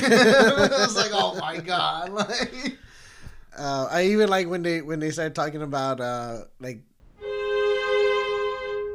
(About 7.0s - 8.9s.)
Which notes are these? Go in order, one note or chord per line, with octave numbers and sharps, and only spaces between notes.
G#4 C5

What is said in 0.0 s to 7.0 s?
I was like, oh my god, like uh, I even like when they when they started talking about uh like